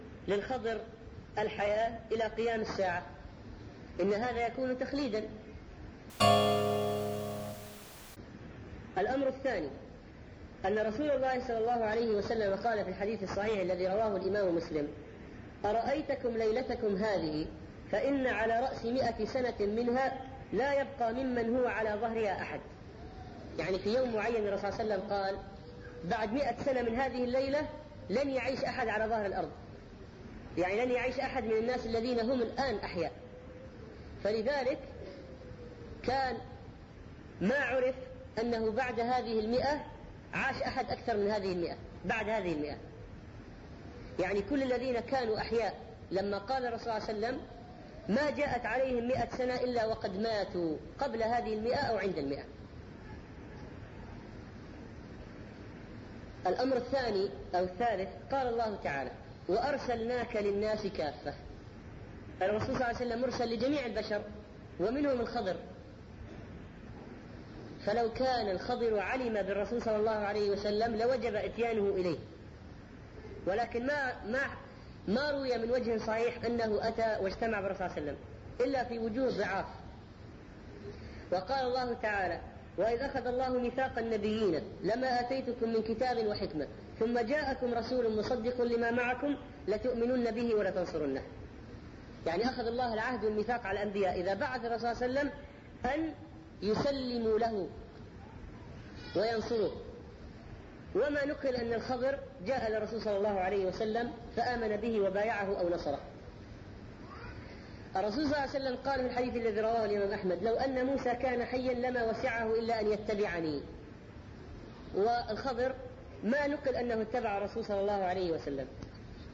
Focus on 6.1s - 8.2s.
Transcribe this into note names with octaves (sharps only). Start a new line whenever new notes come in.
G#2 C#3 D5 F5 G#5 C#6